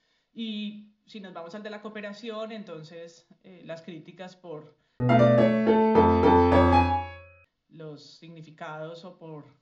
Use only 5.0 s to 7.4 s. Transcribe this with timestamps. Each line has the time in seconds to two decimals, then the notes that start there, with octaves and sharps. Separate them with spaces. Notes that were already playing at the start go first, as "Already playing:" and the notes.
Already playing: B2
5.09 A3 F5
5.19 D5
5.38 A3 C#5
5.66 A3 A4
5.95 F2 A4
6.23 F2 A4
6.51 F2 C#5
6.72 G#5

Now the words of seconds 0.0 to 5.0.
Y si nos vamos al de la cooperación, entonces eh, las críticas por